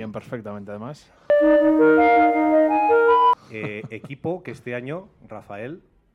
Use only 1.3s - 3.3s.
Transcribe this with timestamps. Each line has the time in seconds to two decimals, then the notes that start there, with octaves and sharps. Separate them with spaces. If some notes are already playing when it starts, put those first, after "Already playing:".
Already playing: D5
1.41 D#4
1.60 D#4
1.78 A#4
1.97 F5
2.15 D#4
2.34 D#4
2.52 D#5
2.70 G#5
2.89 A#4
3.08 B5